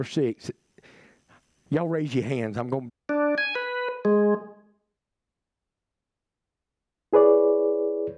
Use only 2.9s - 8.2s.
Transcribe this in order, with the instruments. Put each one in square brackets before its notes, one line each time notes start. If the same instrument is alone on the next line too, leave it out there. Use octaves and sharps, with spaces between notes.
[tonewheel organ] D4
G#5
B4
G#3
[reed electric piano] E4 G#4 B4 C#5 D5